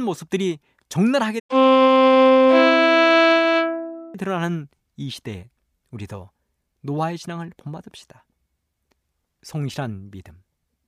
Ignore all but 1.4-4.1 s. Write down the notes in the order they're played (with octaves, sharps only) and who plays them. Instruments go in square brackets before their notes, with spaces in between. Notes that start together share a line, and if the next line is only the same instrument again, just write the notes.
[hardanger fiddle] C4
E4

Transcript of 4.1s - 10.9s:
드러나는 이 시대에 우리도 노아의 신앙을 본받읍시다. 성실한 믿음,